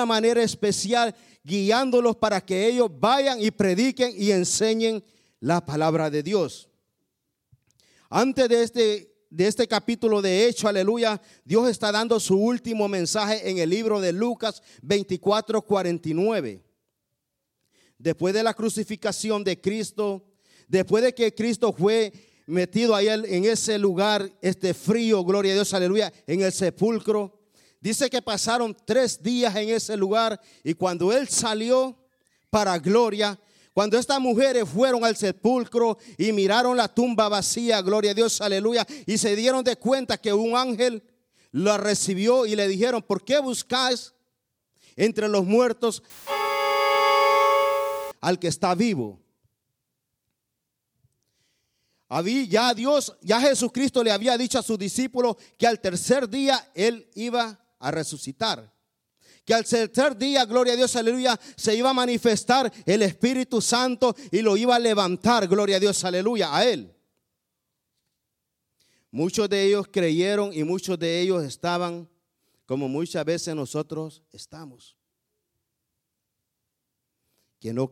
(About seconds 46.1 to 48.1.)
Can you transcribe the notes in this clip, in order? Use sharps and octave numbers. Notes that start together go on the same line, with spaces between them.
G#4 A4 C#5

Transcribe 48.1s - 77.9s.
al que está vivo? Ya Dios, ya Jesucristo le había dicho a sus discípulos que al tercer día él iba a resucitar que al tercer día, gloria a Dios, aleluya, se iba a manifestar el Espíritu Santo y lo iba a levantar, gloria a Dios, aleluya, a él. Muchos de ellos creyeron y muchos de ellos estaban como muchas veces nosotros estamos. Que no